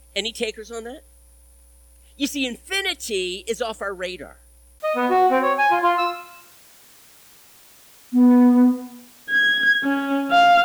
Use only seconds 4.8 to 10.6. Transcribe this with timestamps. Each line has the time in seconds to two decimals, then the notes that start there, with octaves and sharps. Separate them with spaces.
4.83 D#5
4.96 B3
5.10 F#4
5.31 C4
5.42 C#5
5.58 G#5
5.71 F4
5.83 F4
5.98 E6
8.13 B3
9.30 G#6
9.83 C#4
10.31 F5